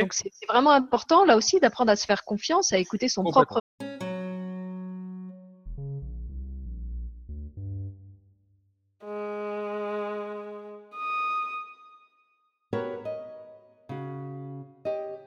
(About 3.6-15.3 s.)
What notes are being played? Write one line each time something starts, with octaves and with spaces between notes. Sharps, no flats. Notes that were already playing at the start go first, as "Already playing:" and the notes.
C#4
F#3
E1
C#3
A#1
C2
A#1
D2
G2
G#3
D#6
B3 F#4 G4 A#4 B4 C#5
D#5
C#3 F#4
G4 C#5 D#5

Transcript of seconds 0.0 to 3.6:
Donc c'est vraiment important là aussi d'apprendre à se faire confiance, à écouter son propre